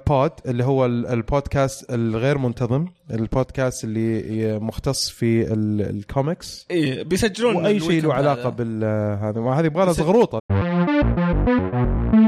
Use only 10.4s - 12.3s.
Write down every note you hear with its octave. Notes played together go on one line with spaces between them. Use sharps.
G2
F3
D4
A#1
F3
G1
B3
F#2
B2
F#1
A#1
A3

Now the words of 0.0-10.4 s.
Pod اللي هو ال- البودكاست الغير منتظم البودكاست اللي مختص في ال- الكوميكس إيه بيسجلون وأي شيء له علاقة هذا. بال آه، هذا ما هذه يبغى لها زغروطه